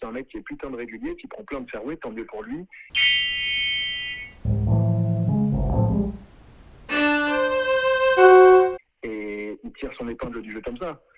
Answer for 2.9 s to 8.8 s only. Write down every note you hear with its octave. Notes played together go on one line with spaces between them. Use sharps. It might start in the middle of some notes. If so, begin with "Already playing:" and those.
B6 C#7 D#7 F7 G7
C2 G#2
A2 E3 F3
C#3 G#3
G1 C2
B1 A2 F3 C4
A#1 F#2 G3 G#3
D4 A5
C5
F#4